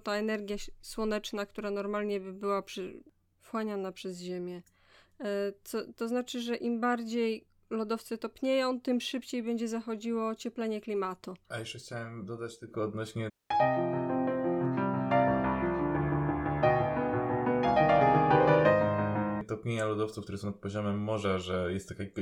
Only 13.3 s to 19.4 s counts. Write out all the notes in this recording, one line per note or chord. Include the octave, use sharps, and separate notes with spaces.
G#5
C3 D#5 G5
F3
C3
C4
C4
F3
C3
G3
C3
C3 D5 F5
C2
C2
F3
D3
D2
D2
D2
D2
B2 D#5 G5
B2
B3
B2
B2
B3
C2 F5 G#5
D#3 D#5 G5
D5 F5
C3 G#4
D#3 G#4
D#3 G4 B4
C5
D#3 B4 D5
G#2 C5 D#5
G#2
G#2
G#2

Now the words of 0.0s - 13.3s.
ta energia słoneczna, która normalnie by była przy, wchłaniana przez Ziemię. E, co, to znaczy, że im bardziej lodowce topnieją, tym szybciej będzie zachodziło ocieplenie klimatu. A jeszcze chciałem dodać tylko odnośnie